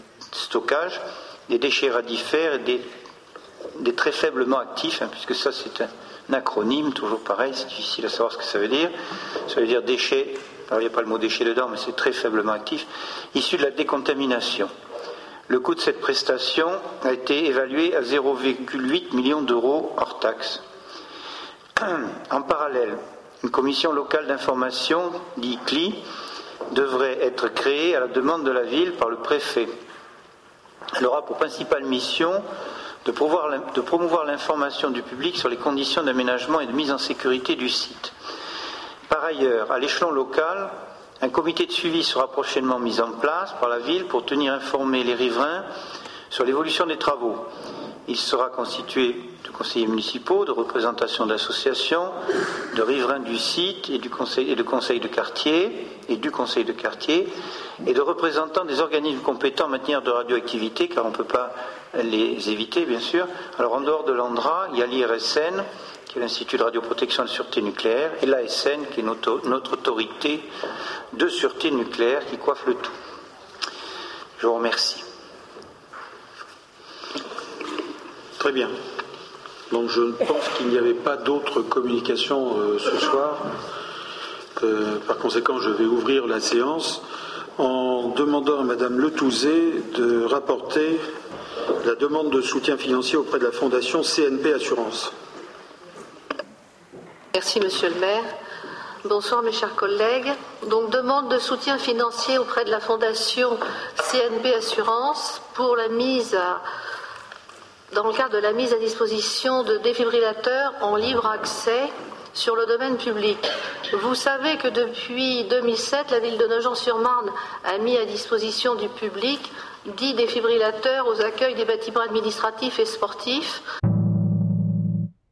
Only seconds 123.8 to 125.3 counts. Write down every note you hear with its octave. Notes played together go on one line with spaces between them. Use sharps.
A2 E3 F#3 G3